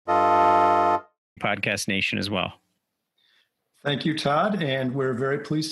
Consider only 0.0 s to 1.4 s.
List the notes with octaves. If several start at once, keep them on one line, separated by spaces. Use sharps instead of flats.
G2 F4 A4 D#5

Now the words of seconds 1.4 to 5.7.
Podcast Nation as well. Thank you, Todd, and we're very pleased